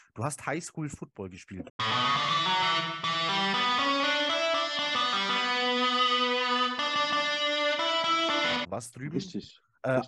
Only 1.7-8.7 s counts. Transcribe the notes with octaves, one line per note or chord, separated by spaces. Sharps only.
A2
B2
C#3
D3
E3
F#3
E3
E3
G3
B3
C#4
D4
E4
D4
D4
B3
G3
B3
D4
D4
D4
E4
E4
D4
B3